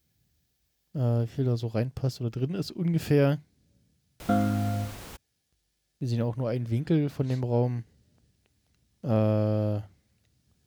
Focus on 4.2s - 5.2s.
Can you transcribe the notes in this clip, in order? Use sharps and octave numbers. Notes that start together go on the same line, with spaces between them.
G#2 C4 F5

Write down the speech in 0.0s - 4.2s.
äh, wie viel da so reinpasst oder drin ist ungefähr.